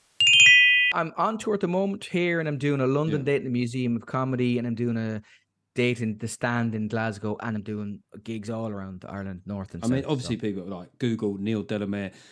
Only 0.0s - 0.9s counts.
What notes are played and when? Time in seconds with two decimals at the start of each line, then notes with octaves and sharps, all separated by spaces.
0.20 F7
0.27 D#7
0.33 G7
0.40 D#7
0.46 B6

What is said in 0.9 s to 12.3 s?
I'm on tour at the moment here, and I'm doing a London Yeah. date in the Museum of Comedy, and I'm doing a date in the Stand in Glasgow, and I'm doing gigs all around Ireland, north and I south. I mean, obviously, so. people like Google Neil Delamere.